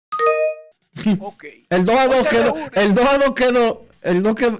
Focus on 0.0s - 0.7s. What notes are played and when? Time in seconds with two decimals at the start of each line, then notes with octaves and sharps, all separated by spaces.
0.12 D#6
0.19 A#4
0.26 D#5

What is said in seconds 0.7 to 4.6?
Ok. El 2 a Hoy 2 se quedó, el 2 a 2 quedó, el 2 quedó,